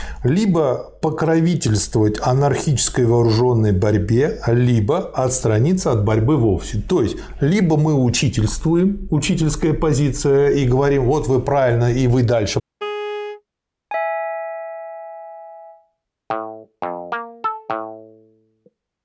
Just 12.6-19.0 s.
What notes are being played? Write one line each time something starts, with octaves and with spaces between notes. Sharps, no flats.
G#4
E5 G#5
A2
F2
A#3
A4
A2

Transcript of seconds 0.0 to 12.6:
либо покровительствовать анархической вооруженной борьбе, либо отстраниться от борьбы вовсе. То есть, либо мы учительствуем, учительская позиция, и говорим, вот вы правильно, и вы дальше